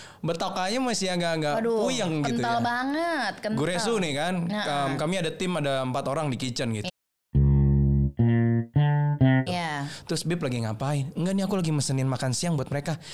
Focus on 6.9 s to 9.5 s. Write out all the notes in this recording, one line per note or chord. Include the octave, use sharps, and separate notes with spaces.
C#2
A#2
D3
C3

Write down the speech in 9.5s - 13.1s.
Iya. Terus Bib lagi ngapain? Enggak nih aku lagi mesenin makan siang buat mereka.